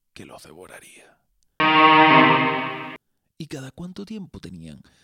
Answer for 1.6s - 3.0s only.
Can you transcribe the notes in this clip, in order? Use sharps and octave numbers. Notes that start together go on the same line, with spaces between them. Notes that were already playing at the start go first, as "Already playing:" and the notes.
Already playing: D#3
C3